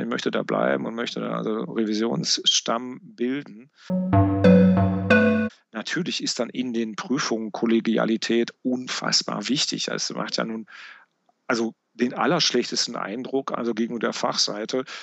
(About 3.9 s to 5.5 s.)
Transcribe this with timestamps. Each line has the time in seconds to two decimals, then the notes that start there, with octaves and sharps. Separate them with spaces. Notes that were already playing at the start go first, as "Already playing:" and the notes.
Already playing: F#3
4.13 G2
4.44 F#3 B4
4.77 G2
5.10 A3 B4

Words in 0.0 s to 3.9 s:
ich möchte da bleiben und möchte da also Revisionsstamm bilden.